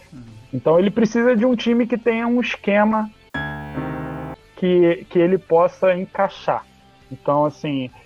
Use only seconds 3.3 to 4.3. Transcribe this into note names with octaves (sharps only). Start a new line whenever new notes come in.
D2 G#6
C3 D#3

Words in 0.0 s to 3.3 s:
Uhum. Então ele precisa de um time que tenha um esquema